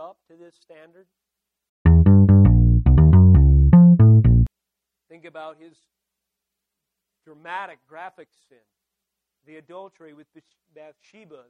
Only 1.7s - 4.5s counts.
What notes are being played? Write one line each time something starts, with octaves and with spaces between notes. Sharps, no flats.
E2
G2
G2
A#1
C2
D#2
F#2
C#2
F3
A2
A#1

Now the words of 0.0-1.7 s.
up to this standard?